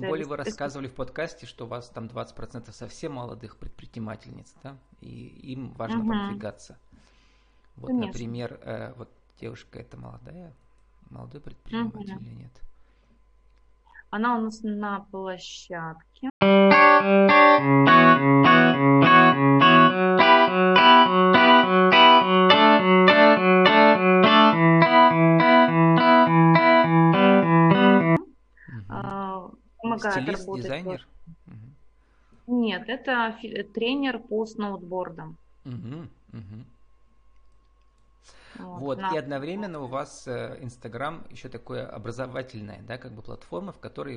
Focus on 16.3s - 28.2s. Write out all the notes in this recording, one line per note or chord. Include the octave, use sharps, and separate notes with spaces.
G3
D4 G4 C#5
G3
D4 G4 C#5
C#3
E3 B3 F#4 C#5
C#3
E3 B3 F#4 C#5
C#3
E3 B3 F#4 C#5
C#3
E3 B3 F#4 C#5
F#3
B3 E4 G4 B4
F#3
B3 E4 G4 B4
F#3
B3 E4 G4 B4
F#3
B3 E4 G4 B4
F#3
A3 D4 A4 D5
F#3
A3 D4 A4 D5
F#3
A3 D4 A4 D5
F#3
A3 D4 A4 D5
E3
B3 E4
E3
B3 E4
E3
B3 E4
E3
B3 E4
E3
G3 B3
E3
G3 B3
E3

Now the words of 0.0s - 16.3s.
Тем более вы рассказывали в подкасте, что у вас там 20% совсем молодых предпринимательниц, да, и им важно угу. продвигаться. Вот, Конечно. например, э, вот девушка это молодая, молодой предприниматель угу. или нет? Она у нас на площадке.